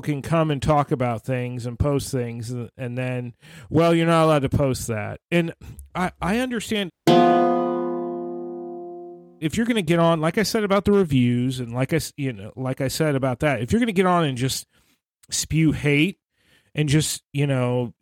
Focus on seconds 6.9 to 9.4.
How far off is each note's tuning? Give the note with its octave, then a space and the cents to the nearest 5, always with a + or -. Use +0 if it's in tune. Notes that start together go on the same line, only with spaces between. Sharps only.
F3 +0 G#3 +35 B3 +0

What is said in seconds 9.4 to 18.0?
if you're going to get on like i said about the reviews and like i you know like i said about that if you're going to get on and just spew hate and just you know